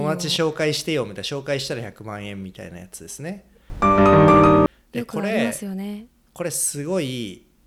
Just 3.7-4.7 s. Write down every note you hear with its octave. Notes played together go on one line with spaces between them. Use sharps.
G2 D6
G2
D#6
D#3
D#3 D6
D#6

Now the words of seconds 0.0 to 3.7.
友達紹介してよみたいな紹介したら100万円みたいなやつですね。